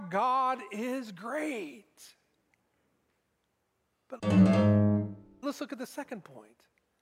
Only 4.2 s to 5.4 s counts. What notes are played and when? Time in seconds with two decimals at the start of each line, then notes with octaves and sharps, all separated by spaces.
4.23 G#2
4.30 G2
4.38 F2
4.46 A2
4.53 G#2